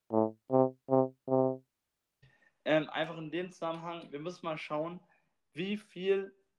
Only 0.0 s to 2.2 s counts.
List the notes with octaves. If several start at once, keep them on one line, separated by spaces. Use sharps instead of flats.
A2
C3
C3
C3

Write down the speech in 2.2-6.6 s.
ähm, einfach in dem Zusammenhang, wir müssen mal schauen, wie viel